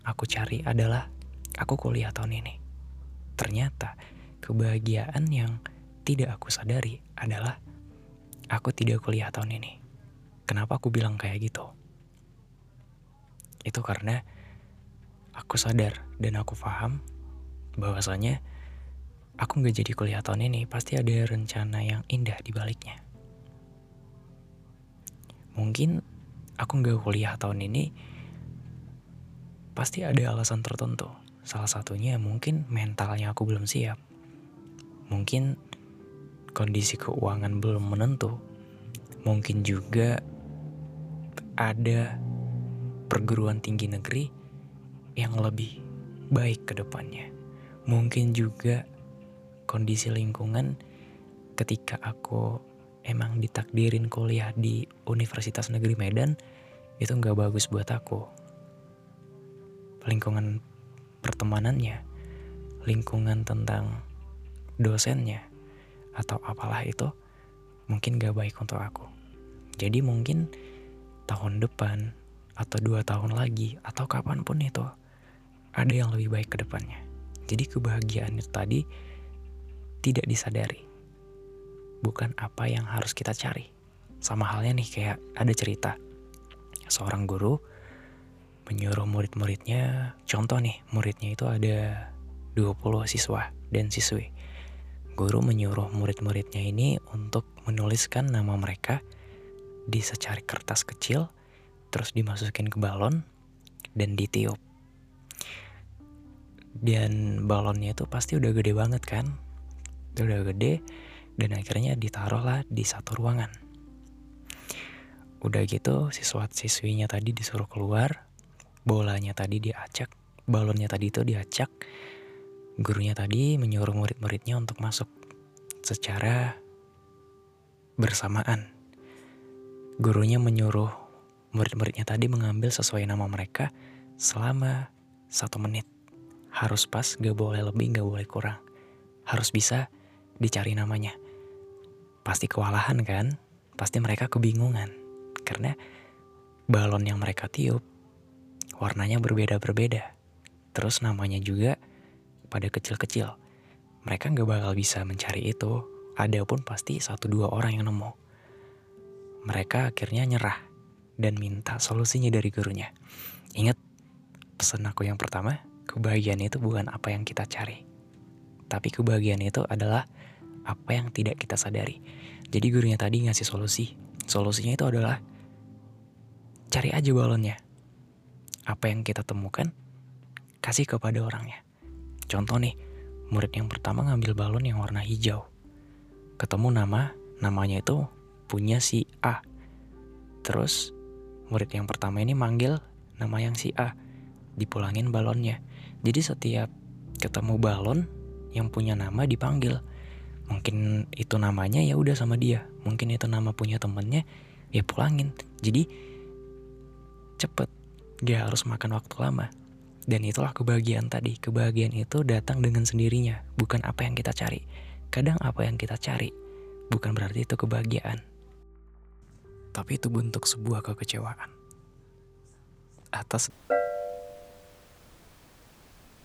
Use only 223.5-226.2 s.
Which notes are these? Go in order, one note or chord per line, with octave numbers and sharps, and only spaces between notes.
B4 D5 F5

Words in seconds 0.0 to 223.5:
aku cari adalah aku kuliah tahun ini. Ternyata kebahagiaan yang tidak aku sadari adalah aku tidak kuliah tahun ini. Kenapa aku bilang kayak gitu? Itu karena aku sadar dan aku paham bahwasanya aku nggak jadi kuliah tahun ini pasti ada rencana yang indah di baliknya. Mungkin aku nggak kuliah tahun ini pasti ada alasan tertentu. Salah satunya mungkin mentalnya aku belum siap. Mungkin kondisi keuangan belum menentu. Mungkin juga ada perguruan tinggi negeri yang lebih baik ke depannya. Mungkin juga kondisi lingkungan ketika aku emang ditakdirin kuliah di Universitas Negeri Medan itu nggak bagus buat aku. Lingkungan pertemanannya, lingkungan tentang dosennya, atau apalah itu mungkin gak baik untuk aku. Jadi mungkin tahun depan atau dua tahun lagi atau kapan pun itu ada yang lebih baik ke depannya. Jadi kebahagiaan itu tadi tidak disadari. Bukan apa yang harus kita cari. Sama halnya nih kayak ada cerita. Seorang guru menyuruh murid-muridnya, contoh nih, muridnya itu ada 20 siswa dan siswi. Guru menyuruh murid-muridnya ini untuk menuliskan nama mereka di secari kertas kecil, terus dimasukin ke balon, dan ditiup. Dan balonnya itu pasti udah gede banget kan? Udah gede, dan akhirnya ditaruhlah di satu ruangan. Udah gitu, siswa-siswinya tadi disuruh keluar, bolanya tadi diacak, balonnya tadi itu diacak, gurunya tadi menyuruh murid-muridnya untuk masuk secara bersamaan gurunya menyuruh murid-muridnya tadi mengambil sesuai nama mereka selama satu menit. Harus pas, gak boleh lebih, gak boleh kurang. Harus bisa dicari namanya. Pasti kewalahan kan? Pasti mereka kebingungan. Karena balon yang mereka tiup warnanya berbeda-berbeda. Terus namanya juga pada kecil-kecil. Mereka gak bakal bisa mencari itu. Ada pun pasti satu dua orang yang nemu mereka akhirnya nyerah dan minta solusinya dari gurunya. Ingat pesan aku yang pertama, kebahagiaan itu bukan apa yang kita cari, Tapi kebahagiaan itu adalah apa yang tidak kita sadari. Jadi gurunya tadi ngasih solusi. Solusinya itu adalah cari aja balonnya. Apa yang kita temukan, kasih kepada orangnya. Contoh nih, murid yang pertama ngambil balon yang warna hijau. Ketemu nama, namanya itu punya si A. Terus murid yang pertama ini manggil nama yang si A. Dipulangin balonnya. Jadi setiap ketemu balon yang punya nama dipanggil. Mungkin itu namanya ya udah sama dia. Mungkin itu nama punya temennya ya pulangin. Jadi cepet. Gak harus makan waktu lama. Dan itulah kebahagiaan tadi. Kebahagiaan itu datang dengan sendirinya, bukan apa yang kita cari. Kadang apa yang kita cari bukan berarti itu kebahagiaan. Tapi itu bentuk sebuah kekecewaan. Atas